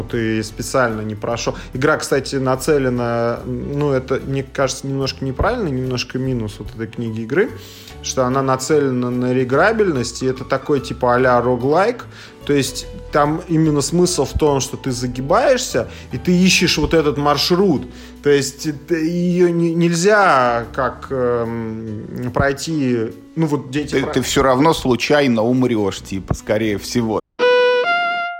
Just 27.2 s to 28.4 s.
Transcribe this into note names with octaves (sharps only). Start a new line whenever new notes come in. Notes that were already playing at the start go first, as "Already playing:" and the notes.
B4
F5